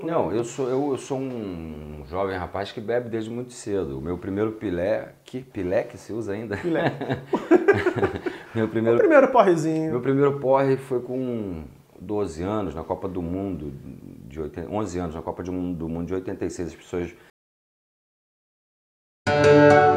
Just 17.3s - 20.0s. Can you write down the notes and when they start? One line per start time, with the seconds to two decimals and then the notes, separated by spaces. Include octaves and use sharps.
19.27 D3
19.44 D3
19.70 F#4